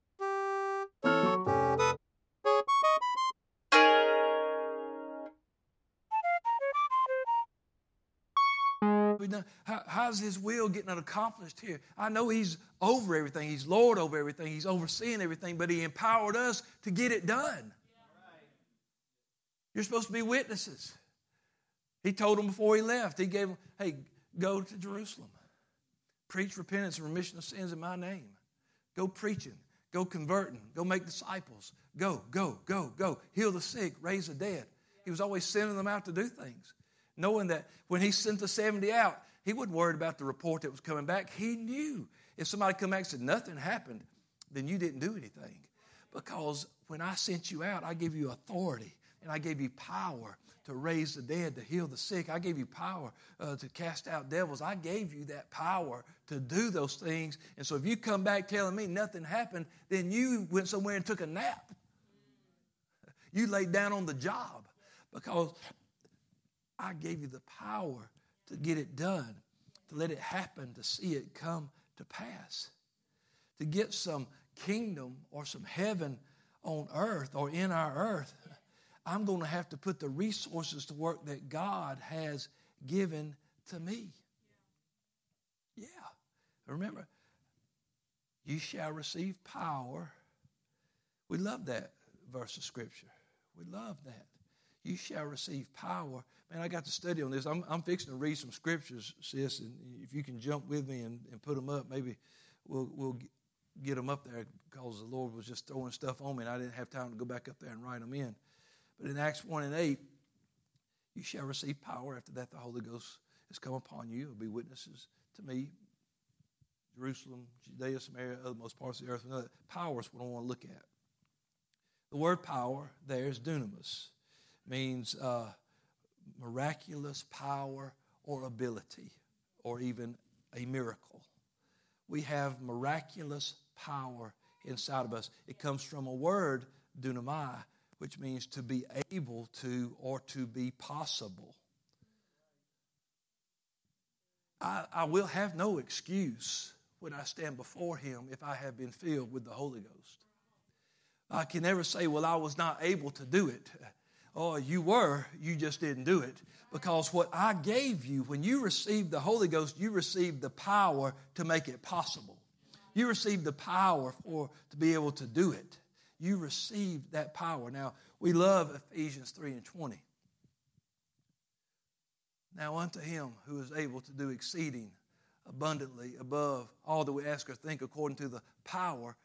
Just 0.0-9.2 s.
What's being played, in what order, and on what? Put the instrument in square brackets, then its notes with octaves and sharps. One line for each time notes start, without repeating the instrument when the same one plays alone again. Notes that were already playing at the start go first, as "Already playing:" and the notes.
[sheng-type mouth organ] G4
[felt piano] E3 C4 F6 [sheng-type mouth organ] A4 C#5
[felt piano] F#3 C#6
[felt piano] F1 [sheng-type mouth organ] C#4 G4
[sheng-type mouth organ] A4 B4 D#6
[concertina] G#4 C#5
C#6
D#5 C#6
B5
C6
[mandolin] C#4 D#4 G#4 A#4
[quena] A5
F5
A#5
C#5
D6
C6
C5
A#5
[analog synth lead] C#6
G#3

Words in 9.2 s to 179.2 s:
be done. How, how's his will getting accomplished here? I know he's over everything. He's Lord over everything. He's overseeing everything, but he empowered us to get it done. You're supposed to be witnesses. He told them before he left, he gave them, hey, go to Jerusalem. Preach repentance and remission of sins in my name. Go preaching. Go converting. Go make disciples. Go, go, go, go. Heal the sick, raise the dead. He was always sending them out to do things knowing that when he sent the 70 out, he wasn't worried about the report that was coming back. He knew if somebody come back and said nothing happened, then you didn't do anything. Because when I sent you out, I give you authority and I gave you power to raise the dead, to heal the sick. I gave you power uh, to cast out devils. I gave you that power to do those things. And so if you come back telling me nothing happened, then you went somewhere and took a nap. You laid down on the job because I gave you the power to get it done, to let it happen, to see it come to pass, to get some kingdom or some heaven on earth or in our earth. I'm going to have to put the resources to work that God has given to me. Yeah. Remember, you shall receive power. We love that verse of Scripture. We love that you shall receive power. Man, I got to study on this. I'm, I'm fixing to read some scriptures, sis, and if you can jump with me and, and put them up, maybe we'll, we'll get them up there because the Lord was just throwing stuff on me and I didn't have time to go back up there and write them in. But in Acts 1 and 8, you shall receive power. After that, the Holy Ghost has come upon you. You'll be witnesses to me. Jerusalem, Judea, Samaria, other most parts of the earth. Power is what I want to look at. The word power there is dunamis means uh, miraculous power or ability, or even a miracle. We have miraculous power inside of us. It comes from a word, dunamai, which means to be able to or to be possible. I, I will have no excuse when I stand before Him if I have been filled with the Holy Ghost. I can never say, Well, I was not able to do it. Oh, you were, you just didn't do it. Because what I gave you, when you received the Holy Ghost, you received the power to make it possible. You received the power for to be able to do it. You received that power. Now, we love Ephesians 3 and 20. Now unto him who is able to do exceeding abundantly above all that we ask or think according to the power